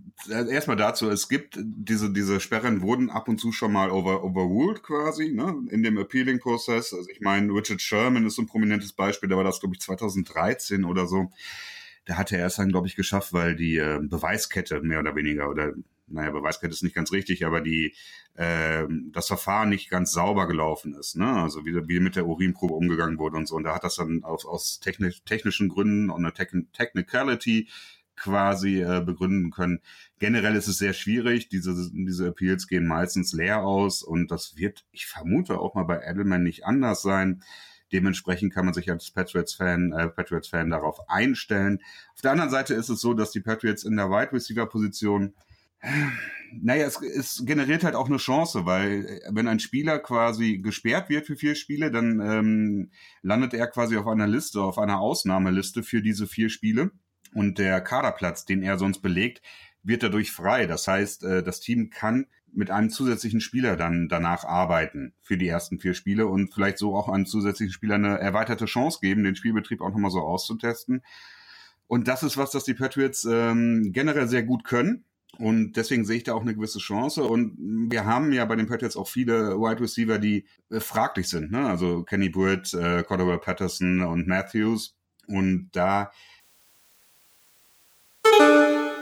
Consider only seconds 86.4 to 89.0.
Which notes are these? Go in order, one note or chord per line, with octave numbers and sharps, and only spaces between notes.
A4
G#4
D4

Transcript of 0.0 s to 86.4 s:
also erstmal dazu, es gibt diese, diese Sperren wurden ab und zu schon mal over, overruled quasi, ne, in dem Appealing-Prozess. Also ich meine, Richard Sherman ist so ein prominentes Beispiel, da war das, glaube ich, 2013 oder so. Da hatte er es dann, glaube ich, geschafft, weil die äh, Beweiskette mehr oder weniger, oder naja, Beweiskette ist nicht ganz richtig, aber die äh, das Verfahren nicht ganz sauber gelaufen ist, ne? Also wie, wie mit der Urinprobe umgegangen wurde und so. Und da hat das dann aus, aus technisch, technischen Gründen und einer Technicality quasi äh, begründen können. Generell ist es sehr schwierig. Diese, diese Appeals gehen meistens leer aus und das wird, ich vermute, auch mal bei Edelman nicht anders sein. Dementsprechend kann man sich als Patriots-Fan äh, Patriots-Fan darauf einstellen. Auf der anderen Seite ist es so, dass die Patriots in der Wide Receiver-Position naja, es, es generiert halt auch eine Chance, weil äh, wenn ein Spieler quasi gesperrt wird für vier Spiele, dann ähm, landet er quasi auf einer Liste, auf einer Ausnahmeliste für diese vier Spiele. Und der Kaderplatz, den er sonst belegt, wird dadurch frei. Das heißt, äh, das Team kann mit einem zusätzlichen Spieler dann danach arbeiten für die ersten vier Spiele und vielleicht so auch einem zusätzlichen Spieler eine erweiterte Chance geben, den Spielbetrieb auch nochmal so auszutesten. Und das ist was, das die Patriots ähm, generell sehr gut können. Und deswegen sehe ich da auch eine gewisse Chance. Und wir haben ja bei den Patriots auch viele Wide Receiver, die äh, fraglich sind. Ne? Also Kenny Britt, äh, Cordova Patterson und Matthews. Und da